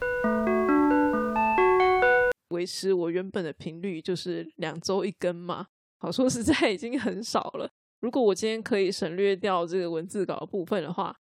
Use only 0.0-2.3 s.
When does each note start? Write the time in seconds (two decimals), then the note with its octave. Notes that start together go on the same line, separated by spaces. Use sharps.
0.02 B4
0.24 A3
0.47 F#4
0.69 D4
0.91 B4
1.14 A3
1.36 A5
1.58 F#4
1.80 F#5
2.02 B4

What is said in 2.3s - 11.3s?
维持我原本的频率，就是两周一更嘛。好，说实在已经很少了。如果我今天可以省略掉这个文字稿部分的话，